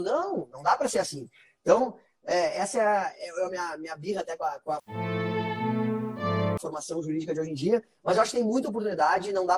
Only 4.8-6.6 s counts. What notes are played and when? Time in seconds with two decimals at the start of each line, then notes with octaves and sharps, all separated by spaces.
4.91 A2 F3 A3 A4
5.55 B2 A3
6.18 G#2 F3 A3 D5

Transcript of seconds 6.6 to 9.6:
formação jurídica de hoje em dia, mas eu acho que tem muita oportunidade, não dá